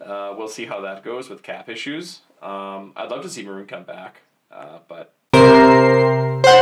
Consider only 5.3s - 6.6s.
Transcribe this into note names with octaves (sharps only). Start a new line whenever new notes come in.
C3 A#4 C5 C7
C5 F#5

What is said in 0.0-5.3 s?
Uh, we'll see how that goes with cap issues. Um, I'd love to see Maroon come back, uh, but